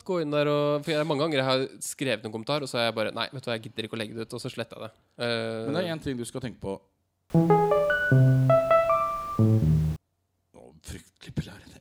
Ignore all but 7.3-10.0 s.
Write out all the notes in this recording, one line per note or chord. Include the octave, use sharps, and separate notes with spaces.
E3
G#4
D5
F#6
C3
E5
E5
D6
A2
D#2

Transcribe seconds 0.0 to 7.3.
Gå inn der og For jeg, mange ganger jeg har skrevet en kommentar, og så er jeg bare Nei, vet du hva, jeg gidder ikke å legge det ut, og så sletter jeg det. Uh, Men det er én ting du skal tenke på.